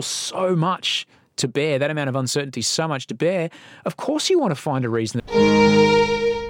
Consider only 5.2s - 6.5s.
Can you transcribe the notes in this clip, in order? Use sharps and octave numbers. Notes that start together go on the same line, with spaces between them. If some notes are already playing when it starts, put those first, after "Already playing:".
G#2 D#3 G#3 A#4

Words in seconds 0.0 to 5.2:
so much to bear, that amount of uncertainty, so much to bear. Of course, you want to find a reason